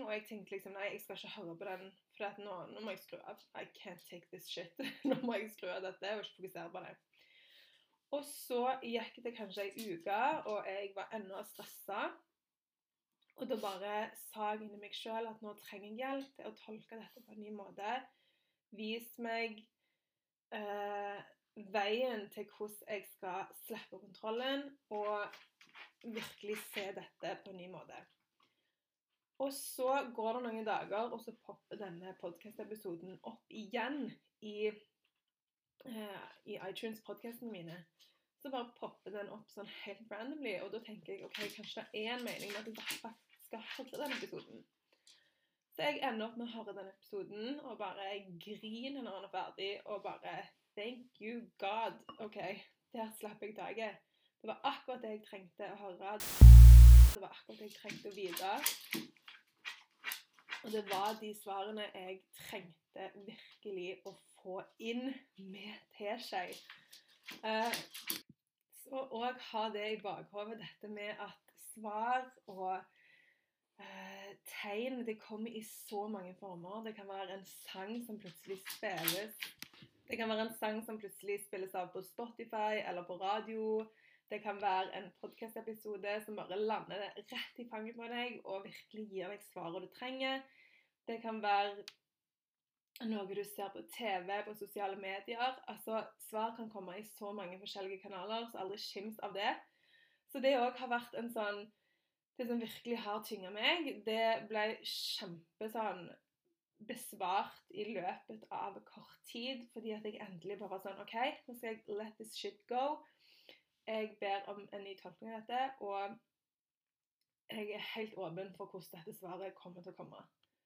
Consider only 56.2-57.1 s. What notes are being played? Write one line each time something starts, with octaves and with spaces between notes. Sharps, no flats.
A#1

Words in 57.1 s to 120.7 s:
Det var akkurat det jeg trengte å vite. Og det var de svarene jeg trengte virkelig å få inn med teskje. Uh, så òg ha det i bakhodet, dette med at svar og uh, tegn det kommer i så mange former. Det kan være en sang som plutselig spilles det kan være en sang som plutselig spilles av på Spotify eller på radio. Det kan være en podkast-episode som bare lander rett i fanget på deg og virkelig gir deg svaret du trenger. Det kan være noe du ser på TV, på sosiale medier. Altså, Svar kan komme i så mange forskjellige kanaler, så aldri skims av det. Så det òg har vært en sånn Det som virkelig har tynga meg, det ble kjempe sånn besvart i løpet av kort tid, fordi at jeg endelig bare var sånn OK, nå skal jeg let this shit go. Jeg ber om en ny tolkning av dette, og jeg er helt åpen for hvordan dette svaret kommer til å komme.